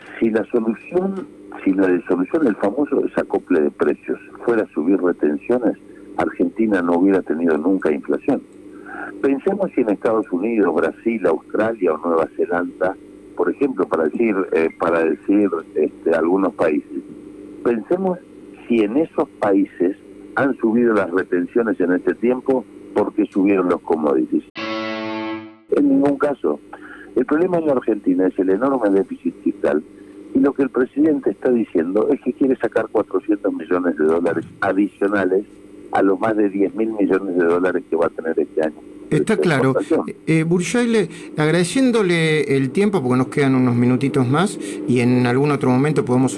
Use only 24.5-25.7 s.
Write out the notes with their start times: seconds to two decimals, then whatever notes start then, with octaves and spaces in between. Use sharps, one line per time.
24.57 E4 C#5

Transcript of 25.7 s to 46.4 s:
En ningún caso. El problema en Argentina es el enorme déficit fiscal y lo que el presidente está diciendo es que quiere sacar 400 millones de dólares adicionales a los más de 10 mil millones de dólares que va a tener este año. Está claro. Eh, agradeciéndole el tiempo, porque nos quedan unos minutitos más y en algún otro momento podemos